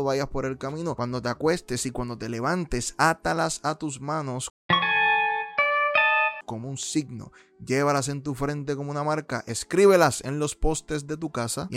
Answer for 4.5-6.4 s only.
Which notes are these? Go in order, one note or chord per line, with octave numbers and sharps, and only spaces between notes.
F3 C#6
A4 G#5
D5
D#5 A5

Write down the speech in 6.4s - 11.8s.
como un signo. Llévalas en tu frente como una marca, escríbelas en los postes de tu casa y